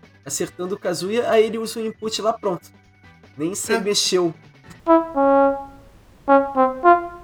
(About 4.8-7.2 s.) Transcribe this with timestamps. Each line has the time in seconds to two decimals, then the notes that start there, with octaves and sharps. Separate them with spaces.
4.88 E4
5.16 C#4
6.28 C#4
6.56 C4
6.84 F4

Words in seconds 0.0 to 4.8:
acertando o Kazuya, aí ele usa o input lá pronto. Nem se É. mexeu.